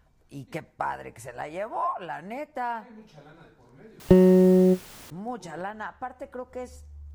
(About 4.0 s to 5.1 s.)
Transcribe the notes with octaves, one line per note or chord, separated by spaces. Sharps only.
F#3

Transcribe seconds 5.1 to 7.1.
Mucha lana. Aparte creo que es